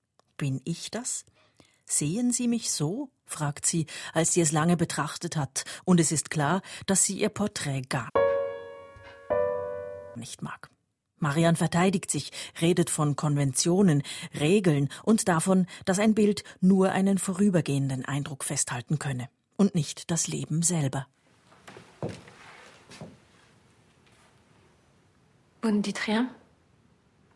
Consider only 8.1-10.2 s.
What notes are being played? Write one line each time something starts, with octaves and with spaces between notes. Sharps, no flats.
A#4 C#5
B4 D5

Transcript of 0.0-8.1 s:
Bin ich das? Sehen Sie mich so? fragt sie, als sie es lange betrachtet hat, und es ist klar, dass sie ihr Porträt gar